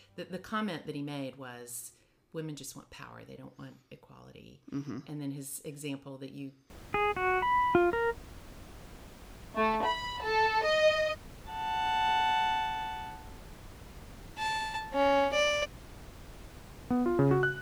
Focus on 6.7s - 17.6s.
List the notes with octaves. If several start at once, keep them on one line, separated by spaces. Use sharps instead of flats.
G#4
F#4
B5
F4
A#4
A3
B5
A4
D#5
F#5 A5
A5
C#4
D5
B3
F4
C#3
F#4
F#6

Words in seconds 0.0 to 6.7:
that the comment that he made was women just want power. They don't want equality. And then his example that you